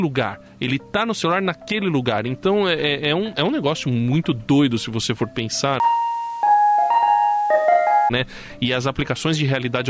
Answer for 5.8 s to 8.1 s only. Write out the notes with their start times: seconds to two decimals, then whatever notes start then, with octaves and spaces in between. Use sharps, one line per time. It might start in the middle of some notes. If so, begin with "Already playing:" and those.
Already playing: A#5
6.43 G#5
6.78 F5
6.90 A#5
7.03 G#5
7.50 D#5
7.68 F5
7.87 G#5